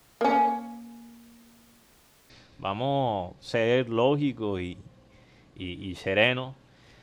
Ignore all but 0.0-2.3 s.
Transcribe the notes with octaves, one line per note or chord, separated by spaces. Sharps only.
A#3 C#4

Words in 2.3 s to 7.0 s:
Vamos a ser lógicos y, y, sereno,